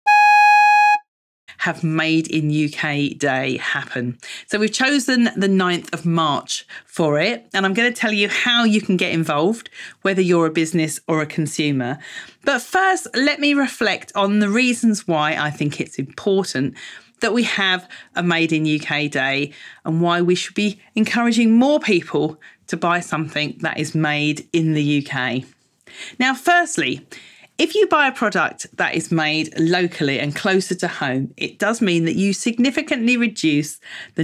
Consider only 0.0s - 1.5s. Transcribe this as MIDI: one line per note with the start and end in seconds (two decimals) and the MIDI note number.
0.07 0.94 80